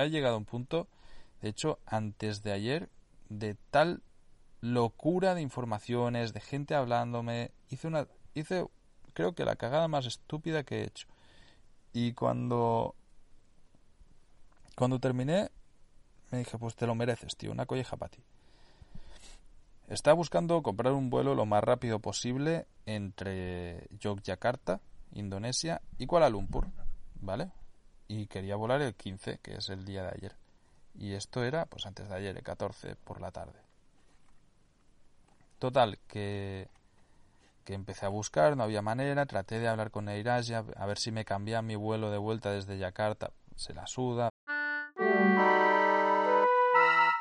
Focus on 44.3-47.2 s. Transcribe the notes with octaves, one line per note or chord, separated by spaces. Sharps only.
D4
G3 A3 F#4 G4
G3 D#4 A4 B5
B4
E3 A#5 B5 E6 F6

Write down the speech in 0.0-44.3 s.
he llegado a un punto, de hecho, antes de ayer, de tal locura de informaciones, de gente hablándome, hice una, hice, creo que la cagada más estúpida que he hecho. Y cuando, cuando terminé, me dije, pues te lo mereces, tío, una colleja para ti. Estaba buscando comprar un vuelo lo más rápido posible entre Yogyakarta, Indonesia, y Kuala Lumpur, ¿vale? Y quería volar el 15, que es el día de ayer. Y esto era, pues antes de ayer, el 14 por la tarde. Total, que, que empecé a buscar, no había manera, traté de hablar con AirAsia, a ver si me cambiaba mi vuelo de vuelta desde Yakarta, se la suda,